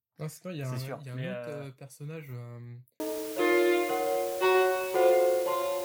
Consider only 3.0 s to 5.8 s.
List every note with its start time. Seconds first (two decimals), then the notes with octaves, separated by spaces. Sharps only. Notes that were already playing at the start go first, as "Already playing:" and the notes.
Already playing: D#4 A4 D#5 A#5
3.36 D#4 F4 A#4 C#5
3.89 A#4 C#5 F#5
4.41 F#4 C#5 F#5 A#5
4.94 F4 F#4 A4 C5 F#5
5.46 F4 C#5 A5 C6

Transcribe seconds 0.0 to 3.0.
Ah, sinon, il y a un, sûr, il y a un mais, autre euh, personnage, euh,